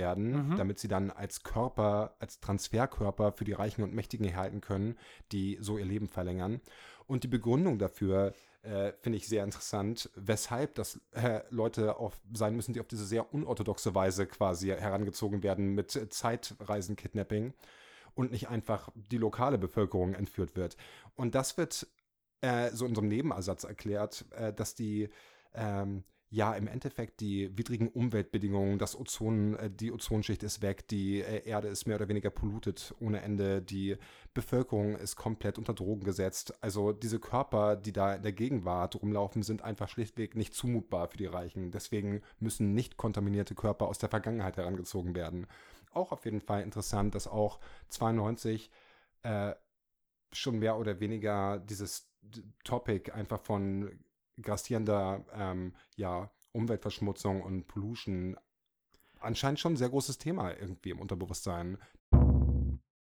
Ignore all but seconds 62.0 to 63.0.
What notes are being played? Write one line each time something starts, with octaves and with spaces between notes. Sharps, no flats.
C#2 G2 B2